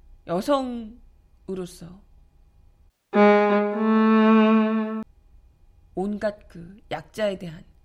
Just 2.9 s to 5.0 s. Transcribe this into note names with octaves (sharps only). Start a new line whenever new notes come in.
G#3
A3